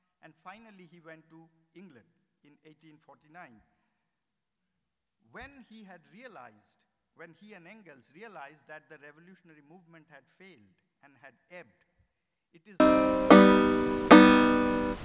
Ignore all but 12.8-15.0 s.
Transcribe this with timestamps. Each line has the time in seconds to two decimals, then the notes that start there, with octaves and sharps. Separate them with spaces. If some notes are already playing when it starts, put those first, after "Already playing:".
Already playing: G3 C4 D#4
13.30 G3 B3 D#4
14.11 G3 B3 D#4